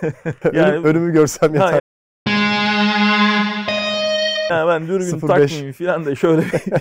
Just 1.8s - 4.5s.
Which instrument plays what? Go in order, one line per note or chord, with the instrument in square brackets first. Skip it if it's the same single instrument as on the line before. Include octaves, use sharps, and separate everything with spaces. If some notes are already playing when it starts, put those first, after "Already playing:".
[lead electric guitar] G#3
D#5